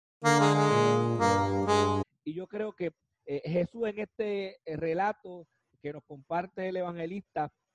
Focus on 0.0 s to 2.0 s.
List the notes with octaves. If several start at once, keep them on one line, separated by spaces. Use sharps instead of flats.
D3 A#3
G#3
G#3
A#2
G2 A#3
G2 G#3